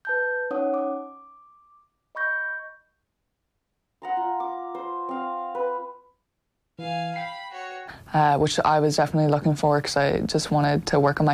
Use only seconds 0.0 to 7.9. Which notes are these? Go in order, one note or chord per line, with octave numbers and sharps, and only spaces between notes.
B4 A5 G6
C#4 D#4 C#5 F#5 D#6
D6
D#5 B5 C#6 G6 A#6
F#5 A#5 C6
F4
D6
C5
C4 F5
B4
E3 F5 G#5
G5 B5 C7
F#4 C#5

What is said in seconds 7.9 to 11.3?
uh, which I was definitely looking for because I just wanted to work on my